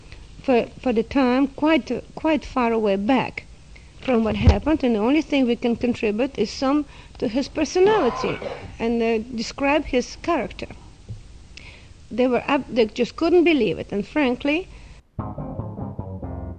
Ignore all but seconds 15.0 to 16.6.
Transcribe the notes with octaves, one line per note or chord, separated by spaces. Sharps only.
C2 G#2 C3 D#3
F#1 D2 C#3 C4
G#2 F3
G2 C3 G3 G#3
F#2
C2 F2 G#2 C3